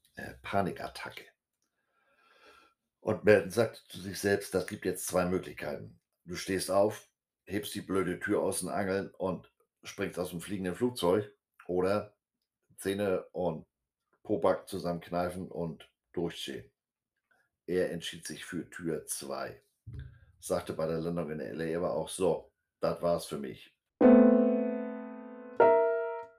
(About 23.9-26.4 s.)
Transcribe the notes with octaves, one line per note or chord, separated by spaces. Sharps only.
A3 B3 C4
A#4 E5